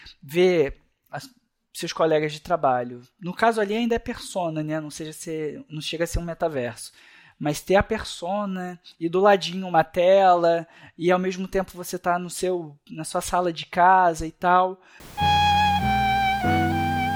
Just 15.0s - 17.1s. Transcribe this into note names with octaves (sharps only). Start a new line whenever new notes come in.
F2 D3 F#3 G#5
C2 B2 G#3 G5
F#2 D#3 G#3 B3 E4 F#5
G5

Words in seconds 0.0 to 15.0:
ver as, seus colegas de trabalho. No caso ali ainda é persona, né? Não, seja ser, não chega a ser um metaverso. Mas ter a persona e do ladinho uma tela e ao mesmo tempo você tá no seu na sua sala de casa e tal,